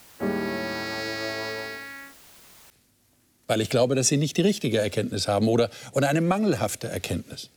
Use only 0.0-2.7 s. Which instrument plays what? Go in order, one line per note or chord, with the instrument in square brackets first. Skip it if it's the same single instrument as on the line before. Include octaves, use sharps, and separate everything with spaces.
[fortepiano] D#2 G3 G#3 [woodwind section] A2 [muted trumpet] C#4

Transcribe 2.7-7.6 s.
Weil ich glaube, dass sie nicht die richtige Erkenntnis haben oder, oder eine mangelhafte Erkenntnis.